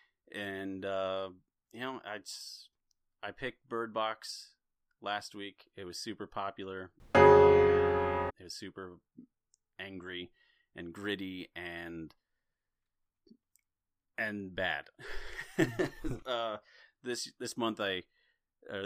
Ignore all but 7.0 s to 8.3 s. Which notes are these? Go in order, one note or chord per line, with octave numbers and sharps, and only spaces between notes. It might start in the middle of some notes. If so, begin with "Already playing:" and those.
F2 C#3 F#3 G#4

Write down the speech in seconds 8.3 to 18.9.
It was super angry and gritty and and bad. uh, this this month I or